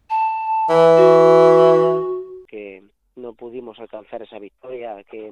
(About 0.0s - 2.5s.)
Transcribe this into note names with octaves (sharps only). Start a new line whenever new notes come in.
A5
E3
F#4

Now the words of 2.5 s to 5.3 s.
que no pudimos alcanzar esa victoria que